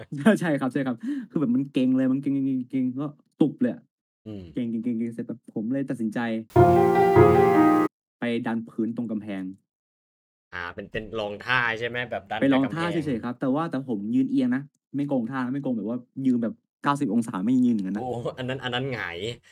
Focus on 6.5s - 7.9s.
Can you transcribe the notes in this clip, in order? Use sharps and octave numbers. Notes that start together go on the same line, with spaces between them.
A#2 F3 F4
G4
G4
A#2 F3 G#4
G4
D#4